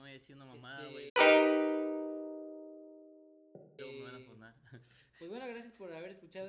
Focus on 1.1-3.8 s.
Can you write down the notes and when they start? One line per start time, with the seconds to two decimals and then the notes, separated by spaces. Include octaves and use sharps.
1.16 D#4 G4 A#4 B4